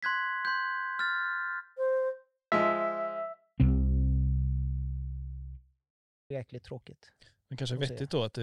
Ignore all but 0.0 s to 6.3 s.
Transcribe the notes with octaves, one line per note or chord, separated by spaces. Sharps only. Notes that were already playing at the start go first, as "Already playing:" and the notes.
C6 F#6 G#6 B6
C6 G6
F6 A6
C5
F3 G#3 E5
C2 C3 C4